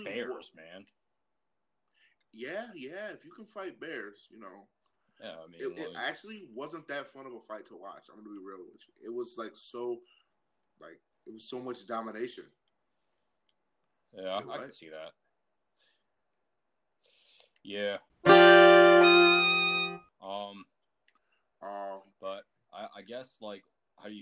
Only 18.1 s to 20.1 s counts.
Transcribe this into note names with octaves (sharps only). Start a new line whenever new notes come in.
F3 F4 G4 D5
D#6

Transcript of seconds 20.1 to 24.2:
um, Uh, but I, I guess like, how do you